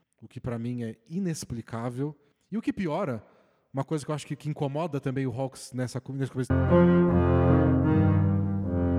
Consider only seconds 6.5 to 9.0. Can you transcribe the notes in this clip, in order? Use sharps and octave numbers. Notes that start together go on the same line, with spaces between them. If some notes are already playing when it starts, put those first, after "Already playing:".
Already playing: F2 C3
F3
F2 C3
D#3
G2 D#3
F2 C3